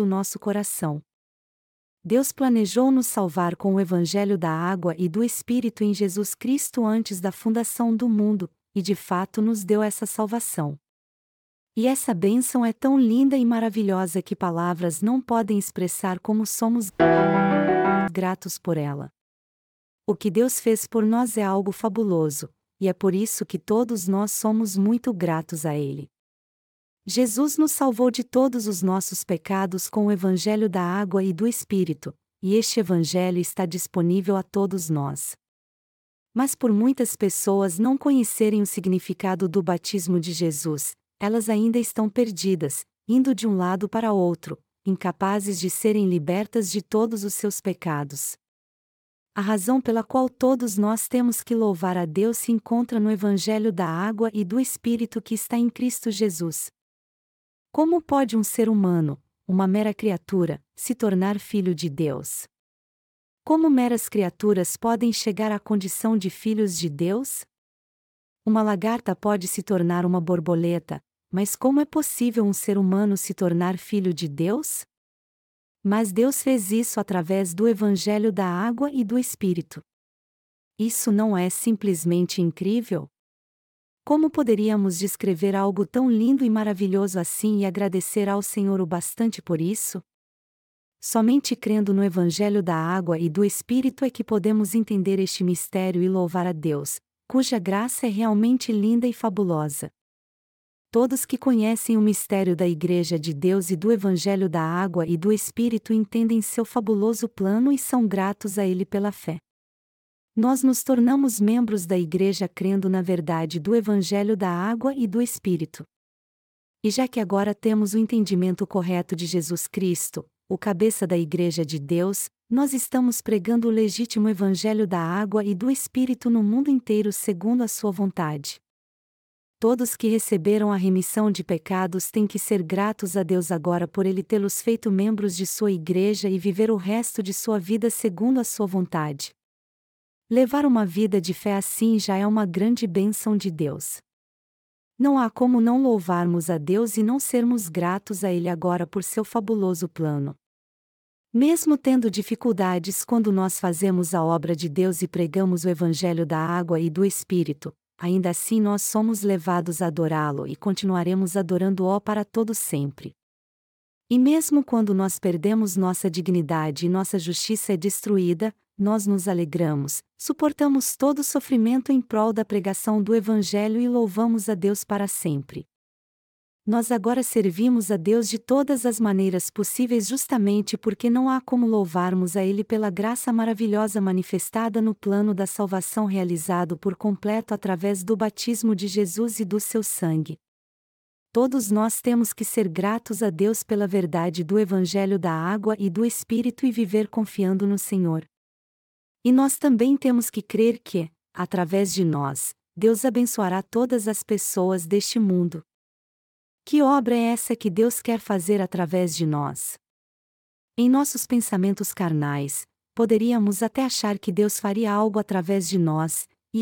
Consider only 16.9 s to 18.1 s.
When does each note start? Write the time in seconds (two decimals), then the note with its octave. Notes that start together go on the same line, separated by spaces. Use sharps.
17.00 E3 E4 F#4
17.16 G3
17.34 G3
17.51 D4
17.68 F#4
17.84 G3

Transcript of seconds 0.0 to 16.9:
o nosso coração. Deus planejou nos salvar com o Evangelho da água e do Espírito em Jesus Cristo antes da fundação do mundo, e de fato nos deu essa salvação. E essa bênção é tão linda e maravilhosa que palavras não podem expressar como somos